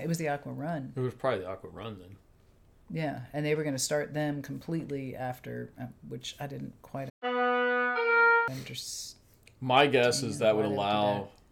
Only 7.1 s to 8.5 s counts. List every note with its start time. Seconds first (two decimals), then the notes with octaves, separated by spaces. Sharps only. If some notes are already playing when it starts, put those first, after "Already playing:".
7.23 B3
7.95 A#4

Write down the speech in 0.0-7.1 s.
It was the aqua run. It was probably the aqua run then. Yeah, and they were going to start them completely after, uh, which I didn't quite